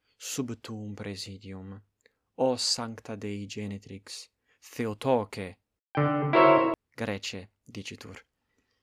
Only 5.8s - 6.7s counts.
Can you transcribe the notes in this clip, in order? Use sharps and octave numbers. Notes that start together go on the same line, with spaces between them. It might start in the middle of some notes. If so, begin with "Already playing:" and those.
D3 G5
E4 F#4 A#4 C5 C#5 E5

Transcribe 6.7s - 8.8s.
Grece, dicitur.